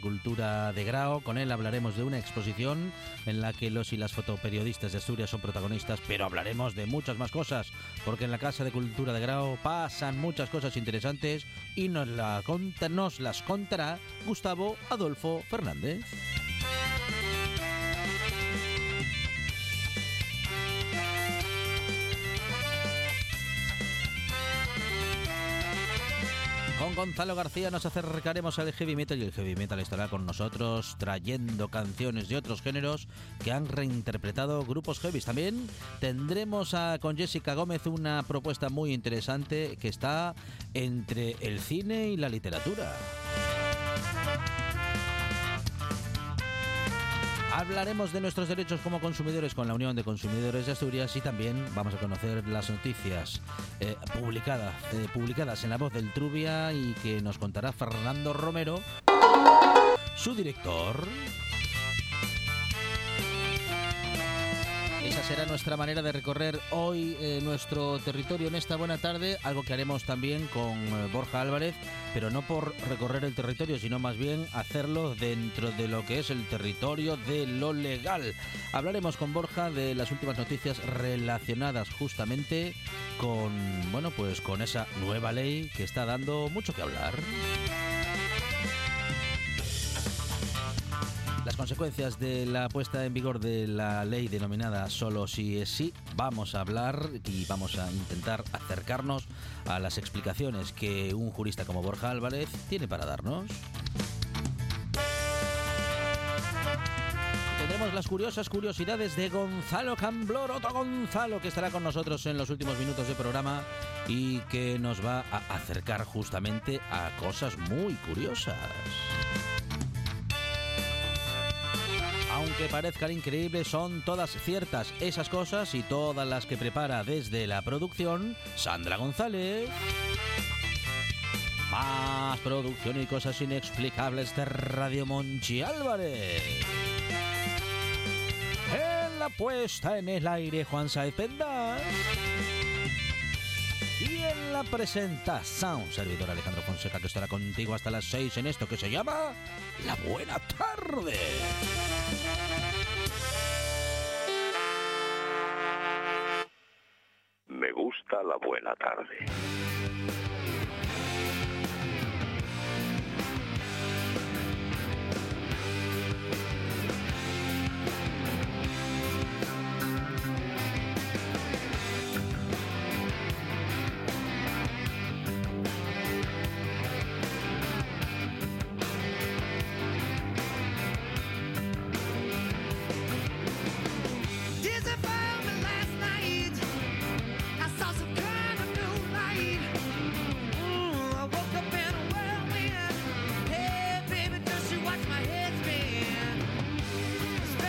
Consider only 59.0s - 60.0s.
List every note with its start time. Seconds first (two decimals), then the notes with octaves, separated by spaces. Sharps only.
59.08 G4
59.22 A3 A#4 B5
59.34 C#4
59.46 D#5 A#5
59.62 C#4 F#4
59.75 G#4 B4